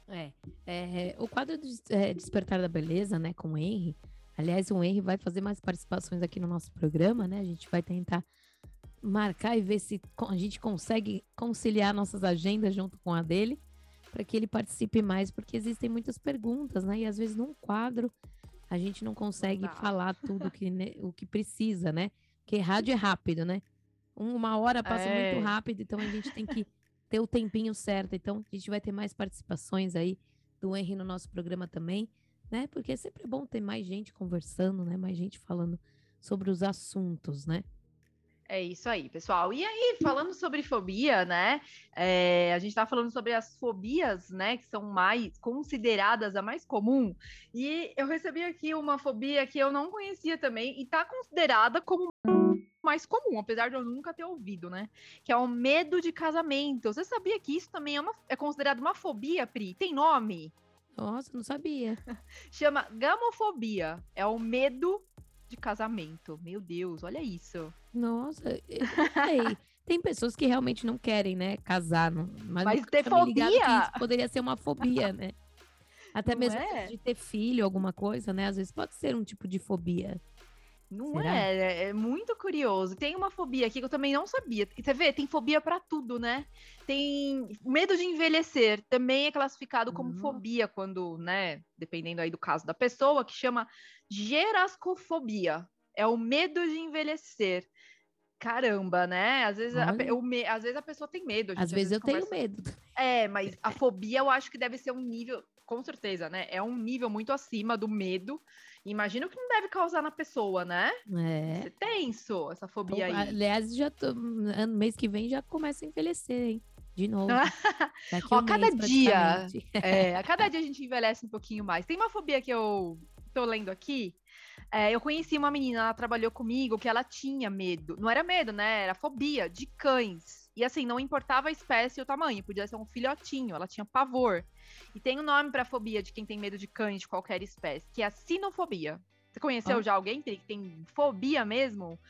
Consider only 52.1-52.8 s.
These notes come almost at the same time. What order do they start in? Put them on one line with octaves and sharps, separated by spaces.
A3 F#4 G3 E4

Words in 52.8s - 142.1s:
mais comum, apesar de eu nunca ter ouvido, né? Que é o medo de casamento. Você sabia que isso também é, uma, é considerado uma fobia, Pri? Tem nome? Nossa, não sabia. Chama gamofobia. É o medo de casamento. Meu Deus, olha isso. Nossa, tem pessoas que realmente não querem, né, casar, não, mas, mas ter fobia poderia ser uma fobia, né? Até não mesmo é? de ter filho, alguma coisa, né? Às vezes pode ser um tipo de fobia. Não é, é, é muito curioso. Tem uma fobia aqui que eu também não sabia. Você vê, tem fobia para tudo, né? Tem medo de envelhecer, também é classificado como uhum. fobia quando, né, dependendo aí do caso da pessoa, que chama gerascofobia. É o medo de envelhecer. Caramba, né? Às vezes, a, o, às vezes a pessoa tem medo. Às vezes eu conversa... tenho medo. É, mas a fobia eu acho que deve ser um nível, com certeza, né? É um nível muito acima do medo. Imagina o que não deve causar na pessoa, né? É. Você tenso, essa fobia aí. Aliás, já tô, mês que vem já começa a envelhecer, hein? De novo. Ó, um cada dia. É, a cada dia a gente envelhece um pouquinho mais. Tem uma fobia que eu tô lendo aqui. É, eu conheci uma menina, ela trabalhou comigo, que ela tinha medo. Não era medo, né? Era fobia de cães. E assim, não importava a espécie e o tamanho, podia ser um filhotinho, ela tinha pavor. E tem um nome para fobia de quem tem medo de cães de qualquer espécie, que é a sinofobia. Você conheceu oh. já alguém que tem fobia mesmo?